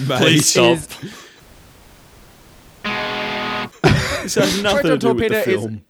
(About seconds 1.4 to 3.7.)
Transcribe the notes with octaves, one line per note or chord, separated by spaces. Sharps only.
B2 G#3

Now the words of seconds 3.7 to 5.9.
This has nothing proton to do with torpedo the is, film.